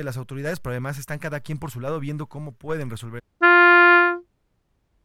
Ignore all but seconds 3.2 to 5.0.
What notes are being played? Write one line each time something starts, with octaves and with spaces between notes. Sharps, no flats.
F4